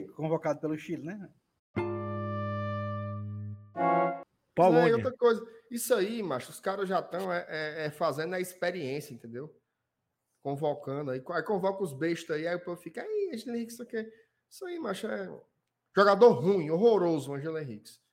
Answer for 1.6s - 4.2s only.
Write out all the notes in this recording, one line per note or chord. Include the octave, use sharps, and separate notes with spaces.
G#2 F4 D5 A5
E3 F3 C#4 F#4 F5